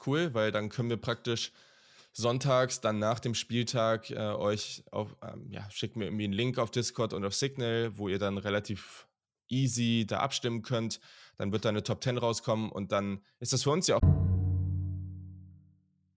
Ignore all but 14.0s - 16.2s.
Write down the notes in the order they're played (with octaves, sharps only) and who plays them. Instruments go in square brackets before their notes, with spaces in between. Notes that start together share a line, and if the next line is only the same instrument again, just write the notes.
[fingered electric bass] F#2 D3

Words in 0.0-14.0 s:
cool, weil dann können wir praktisch sonntags dann nach dem Spieltag äh, euch auf, ähm, ja, schickt mir irgendwie einen Link auf Discord und auf Signal, wo ihr dann relativ easy da abstimmen könnt. Dann wird da eine Top 10 rauskommen und dann ist das für uns ja auch